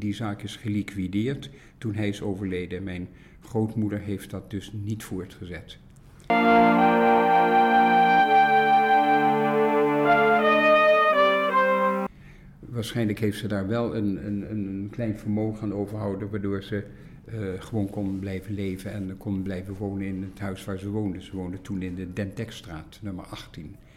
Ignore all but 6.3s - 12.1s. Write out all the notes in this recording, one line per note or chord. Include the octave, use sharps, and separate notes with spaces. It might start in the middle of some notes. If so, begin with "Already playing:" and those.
Already playing: F3 A#3 D4 F5
G5
D3 A3 D4
F5
D#5
G3 C4 D5
C5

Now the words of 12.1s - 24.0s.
Waarschijnlijk heeft ze daar wel een, een, een klein vermogen aan overhouden, waardoor ze uh, gewoon kon blijven leven en kon blijven wonen in het huis waar ze woonde. Ze woonde toen in de Dentekstraat, nummer 18